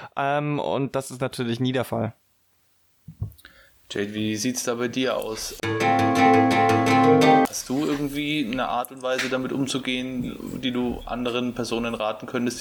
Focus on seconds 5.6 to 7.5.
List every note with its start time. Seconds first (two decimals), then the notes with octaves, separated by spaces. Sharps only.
5.63 A2
5.80 A3 C4 F4
5.99 A2
6.15 A3 C4 F4
6.33 A2
6.51 A3 C4 F4
6.69 A2
6.86 A3 C4 F4
7.04 D#3
7.21 A3 D#4 G4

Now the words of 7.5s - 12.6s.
Hast du irgendwie eine Art und Weise damit umzugehen, die du anderen Personen raten könntest,